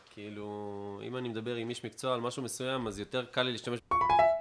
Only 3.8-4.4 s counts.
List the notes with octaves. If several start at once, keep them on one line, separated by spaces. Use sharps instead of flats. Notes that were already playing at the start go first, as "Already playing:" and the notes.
C#6
B5
G#5
E5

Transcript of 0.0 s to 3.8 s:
כאילו, אם אני מדבר עם איש מקצוע על משהו מסוים, אז יותר קל לי להשתמש